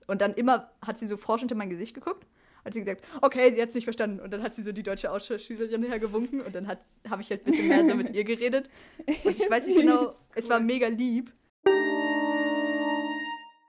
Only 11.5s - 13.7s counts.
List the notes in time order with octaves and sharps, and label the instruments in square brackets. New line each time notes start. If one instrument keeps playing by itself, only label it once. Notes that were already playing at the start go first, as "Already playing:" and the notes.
[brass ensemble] A3 D4 D#4 [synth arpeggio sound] G4 [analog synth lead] A#5